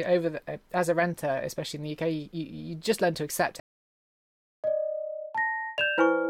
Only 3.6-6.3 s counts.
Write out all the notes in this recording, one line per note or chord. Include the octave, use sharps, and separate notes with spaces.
D5 D#5
A5 A#6
D5 G6 E7 F7
E4 B4 C5 G#5 C#6 F6